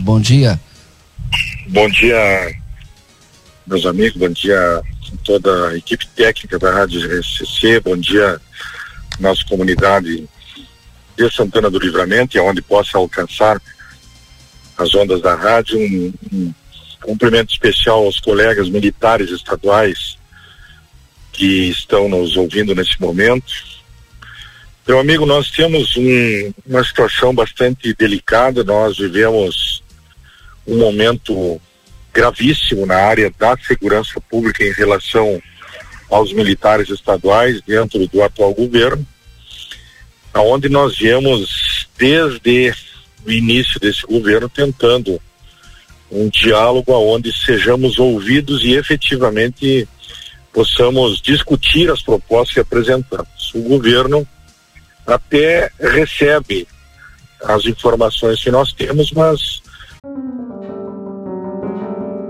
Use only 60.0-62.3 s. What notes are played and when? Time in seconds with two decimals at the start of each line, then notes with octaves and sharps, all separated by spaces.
60.04 C#4
60.15 C4
60.27 B3
60.39 A#3
60.49 G3 A3
60.69 G3 A3
60.87 G3
61.06 G3
61.26 F#3
61.44 G3
61.63 F#3 G#3
61.82 G3 A3
62.00 G3 A3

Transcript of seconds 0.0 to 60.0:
Bom dia. Bom dia, meus amigos, bom dia toda a equipe técnica da Rádio RCC, bom dia nossa comunidade de Santana do Livramento e aonde possa alcançar as ondas da rádio. Um, um cumprimento especial aos colegas militares estaduais que estão nos ouvindo nesse momento. Meu amigo, nós temos um, uma situação bastante delicada, nós vivemos um momento gravíssimo na área da segurança pública em relação aos militares estaduais dentro do atual governo, aonde nós viemos desde o início desse governo tentando um diálogo aonde sejamos ouvidos e efetivamente possamos discutir as propostas que apresentamos. O governo até recebe as informações que nós temos, mas